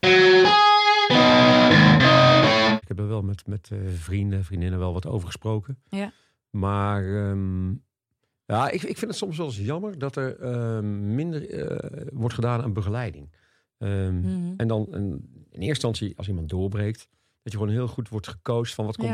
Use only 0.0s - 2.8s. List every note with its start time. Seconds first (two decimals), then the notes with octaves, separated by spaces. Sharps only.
0.04 F#3
0.45 G#4
1.11 B3 D#4
1.71 D#2 G#2
2.00 C3 D#4
2.44 A3 C#5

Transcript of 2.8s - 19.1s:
Ik heb er wel met, met eh, vrienden, vriendinnen wel wat over gesproken. Ja. Maar ehm, ja, ik, ik vind het soms wel eens jammer dat er ehm, minder eh, wordt gedaan aan begeleiding. Ehm, Mhm. En dan en in eerste instantie, als iemand doorbreekt, dat je gewoon heel goed wordt gecoacht van wat komt Ja.